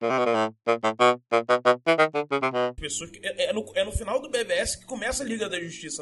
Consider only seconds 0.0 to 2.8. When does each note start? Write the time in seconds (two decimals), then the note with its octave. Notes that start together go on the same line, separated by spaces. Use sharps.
0.02 A#2
0.10 C3
0.18 B2
0.26 A#2
0.34 A2
0.68 A#2
0.84 A2
1.00 B2
1.32 A#2
1.49 B2
1.65 B2
1.87 E3
1.98 D#3
2.15 D3
2.31 C#3
2.42 C3
2.53 B2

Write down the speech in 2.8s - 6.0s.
pessoas. que- É, é no, é no final do BVS que começa a Liga da Justiça,